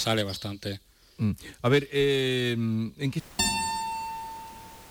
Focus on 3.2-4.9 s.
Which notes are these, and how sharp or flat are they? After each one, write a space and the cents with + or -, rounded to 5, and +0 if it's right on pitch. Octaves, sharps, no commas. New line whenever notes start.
A5 +35